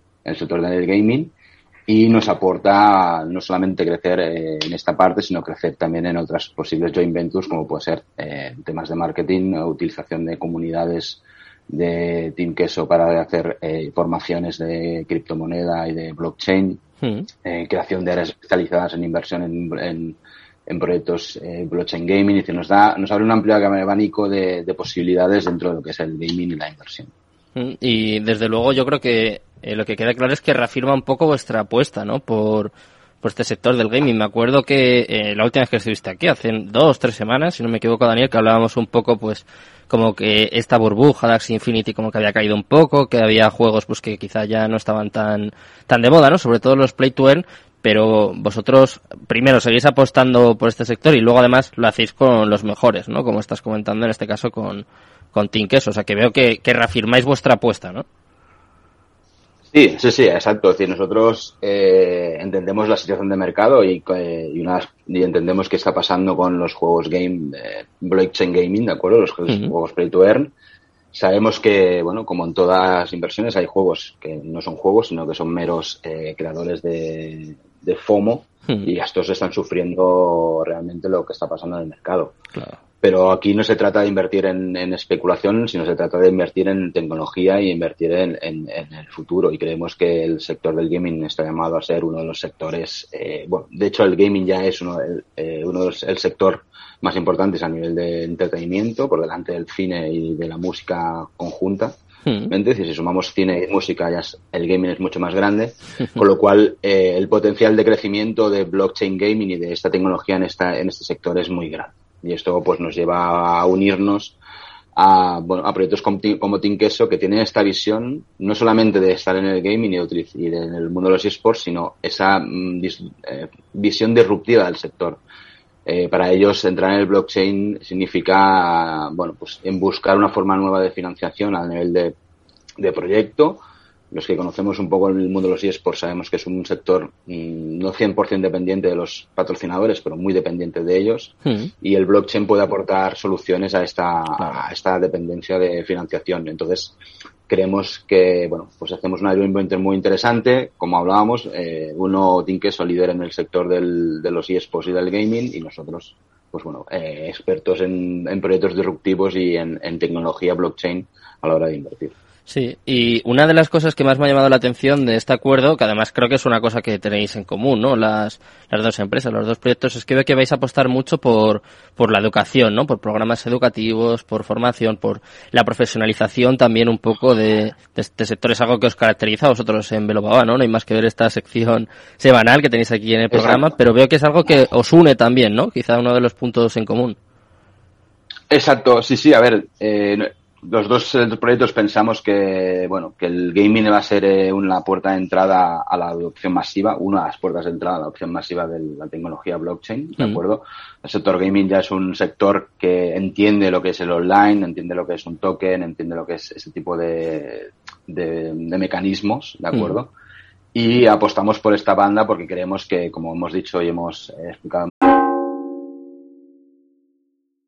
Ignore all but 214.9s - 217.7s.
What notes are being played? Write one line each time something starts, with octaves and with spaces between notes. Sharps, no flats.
C#4 D4 F4 F#4 A#4 C#5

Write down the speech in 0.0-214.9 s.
el sector del gaming y nos aporta no solamente crecer eh, en esta parte, sino crecer también en otras posibles joint ventures, como puede ser eh, temas de marketing, utilización de comunidades de Team Queso para hacer eh, formaciones de criptomoneda y de blockchain, Mm. eh, creación de áreas especializadas en inversión en, en, en proyectos eh, blockchain gaming, y que nos da, nos abre un amplio abanico de, de posibilidades dentro de lo que es el gaming y la inversión. Mm, Y desde luego yo creo que eh, lo que queda claro es que reafirma un poco vuestra apuesta, ¿no? Por, por este sector del gaming. Me acuerdo que eh, la última vez que estuviste aquí, hace dos, tres semanas, si no me equivoco, Daniel, que hablábamos un poco, pues, como que esta burbuja de Infinity como que había caído un poco, que había juegos, pues, que quizá ya no estaban tan, tan de moda, ¿no? Sobre todo los Play to Earn, pero vosotros primero seguís apostando por este sector y luego además lo hacéis con los mejores, ¿no? Como estás comentando en este caso con, con Queso. O sea que veo que, que reafirmáis vuestra apuesta, ¿no? Sí, Sí, sí, exacto. Es decir, nosotros eh, entendemos la situación de mercado y, eh, y, una, y, entendemos qué está pasando con los juegos game, eh, blockchain gaming, ¿de acuerdo? Los juegos play to earn. Sabemos que, bueno, como en todas las inversiones, hay juegos que no son juegos, sino que son meros eh, creadores de, de FOMO y estos están sufriendo realmente lo que está pasando en el mercado. Claro. Pero aquí no se trata de invertir en, en, especulación, sino se trata de invertir en tecnología y invertir en, en, en, el futuro. Y creemos que el sector del gaming está llamado a ser uno de los sectores, eh, bueno, de hecho el gaming ya es uno, el, eh, uno de los, el sector más importante a nivel de entretenimiento, por delante del cine y de la música conjunta. Hmm. Es decir, si sumamos cine y música, ya es, el gaming es mucho más grande, con lo cual eh, el potencial de crecimiento de blockchain gaming y de esta tecnología en, esta, en este sector es muy grande. Y esto pues nos lleva a unirnos a, bueno, a proyectos como, Team Queso que tienen esta visión no solamente de estar en el gaming y, de, y de, en el mundo de los esports, sino esa mm, eh, visión disruptiva del sector. Eh, para ellos entrar en el blockchain significa, bueno, pues en buscar una forma nueva de financiación a nivel de, de proyecto, los que conocemos un poco el mundo de los eSports sabemos que es un sector mmm, no 100% dependiente de los patrocinadores, pero muy dependiente de ellos. Mm. Y el blockchain puede aportar soluciones a esta, Claro. a esta dependencia de financiación. Entonces, creemos que, bueno, pues hacemos una joint venture muy interesante. Como hablábamos, eh, uno, Tinkeso, líder en el sector del, de los eSports y del gaming, y nosotros, pues bueno, eh, expertos en, en proyectos disruptivos y en, en tecnología blockchain a la hora de invertir. Sí, y una de las cosas que más me ha llamado la atención de este acuerdo, que además creo que es una cosa que tenéis en común, ¿no? Las, las dos empresas, los dos proyectos, es que veo que vais a apostar mucho por, por la educación, ¿no? Por programas educativos, por formación, por la profesionalización también un poco de, de este sector. Es algo que os caracteriza a vosotros en Belobaba, ¿no? No hay más que ver esta sección semanal que tenéis aquí en el programa, Exacto. pero veo que es algo que os une también, ¿no? Quizá uno de los puntos en común. Exacto, sí, sí, a ver, eh, los dos eh, proyectos pensamos que, bueno, que el gaming va a ser eh, una puerta de entrada a la adopción masiva, una de las puertas de entrada a la adopción masiva de la tecnología blockchain, ¿de Mm. acuerdo? El sector gaming ya es un sector que entiende lo que es el online, entiende lo que es un token, entiende lo que es ese tipo de, de, de mecanismos, ¿de acuerdo? Y apostamos por esta banda porque creemos que, como hemos dicho y hemos explicado en